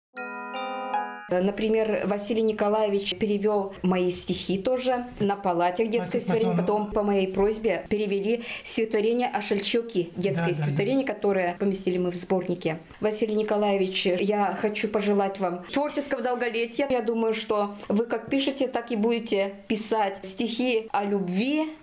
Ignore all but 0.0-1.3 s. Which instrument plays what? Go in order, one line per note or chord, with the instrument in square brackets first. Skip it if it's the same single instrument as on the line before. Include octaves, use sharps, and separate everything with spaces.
[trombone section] G#3 B3 [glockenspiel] F6 A#6 D#7
[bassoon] C4 [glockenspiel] D#6 D7 F7
[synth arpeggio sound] G#5 [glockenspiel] F#6 G#6